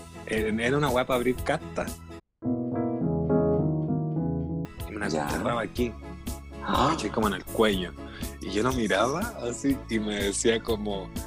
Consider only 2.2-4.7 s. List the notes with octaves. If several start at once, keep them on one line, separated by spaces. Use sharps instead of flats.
B2 A#3 E4
B2 A#3 E4
E2 C#3 G#3 C#4 E4
E2 C#3 G#3 C#4 E4
D#3 F#3 A#3 E4
D#3 F#3 A#3 E4
E2 C#3 E3
C#3 E3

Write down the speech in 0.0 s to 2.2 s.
era era una weá para abrir cartas.